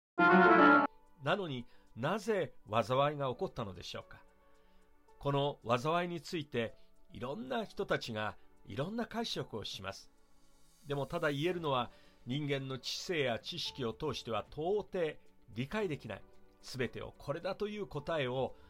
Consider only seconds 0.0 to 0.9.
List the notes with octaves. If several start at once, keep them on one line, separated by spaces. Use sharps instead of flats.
F3 F4
F#4
F#3
F4
A3
E4
C#4 D4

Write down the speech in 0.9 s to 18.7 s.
なのになぜ災いが起こったのでしょうか。この災いについていろんな人たちがいろんな解釈をします。でもただ言えるのは人間の知性や知識を通しては到底理解できない。全てをこれだという答えを